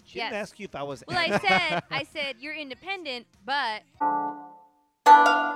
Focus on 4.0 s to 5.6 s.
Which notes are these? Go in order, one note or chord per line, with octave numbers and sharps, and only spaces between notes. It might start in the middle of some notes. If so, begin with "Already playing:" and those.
Already playing: D3 F3 G#3 D4
E3 B3 D4 A5
F5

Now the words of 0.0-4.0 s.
She didn't ask you if I was. well, I said, I said you're independent, but